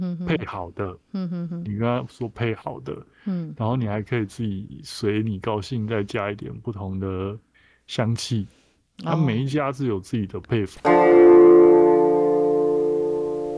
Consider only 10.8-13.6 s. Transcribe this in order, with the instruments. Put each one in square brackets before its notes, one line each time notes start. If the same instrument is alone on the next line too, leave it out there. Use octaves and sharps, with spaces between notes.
[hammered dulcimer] D3 F3